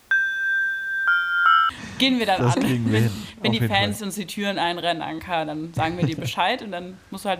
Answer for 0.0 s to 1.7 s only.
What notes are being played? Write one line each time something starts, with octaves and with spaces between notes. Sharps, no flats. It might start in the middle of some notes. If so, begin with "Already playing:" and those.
G6
F6
E6